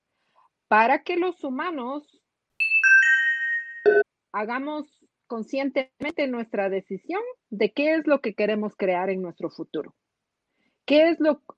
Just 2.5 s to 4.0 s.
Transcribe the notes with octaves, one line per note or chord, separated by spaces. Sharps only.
E7
G6
A#6
G#4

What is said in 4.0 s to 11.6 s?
hagamos conscientemente nuestra decisión de qué es lo que queremos crear en nuestro futuro. ¿Qué es lo,